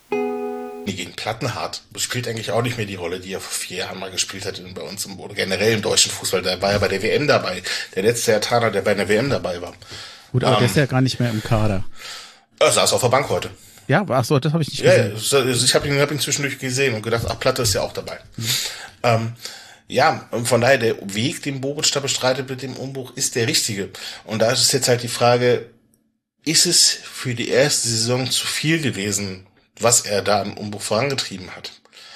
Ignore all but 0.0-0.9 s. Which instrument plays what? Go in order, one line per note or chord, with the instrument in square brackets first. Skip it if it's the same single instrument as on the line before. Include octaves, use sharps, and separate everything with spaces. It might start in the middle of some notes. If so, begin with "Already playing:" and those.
[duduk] B3 [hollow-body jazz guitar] G#4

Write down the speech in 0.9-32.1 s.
die gehen. Plattenhart spielt eigentlich auch nicht mehr die Rolle, die er vor vier Jahren mal gespielt hat bei uns im, oder generell im deutschen Fußball. Der war ja bei der WM dabei. Der letzte Ertaner, der bei der WM dabei war. Gut, aber ähm, der ist ja gar nicht mehr im Kader. Er saß auf der Bank heute. Ja, ach so, das habe ich nicht gesehen. Ja, ich habe ihn, hab ihn zwischendurch gesehen und gedacht, ach, Platte ist ja auch dabei. Mhm. Ähm, ja, und von daher, der Weg, den Bobic da bestreitet mit dem Umbruch, ist der richtige. Und da ist es jetzt halt die Frage, ist es für die erste Saison zu viel gewesen, was er da im Umbruch vorangetrieben hat?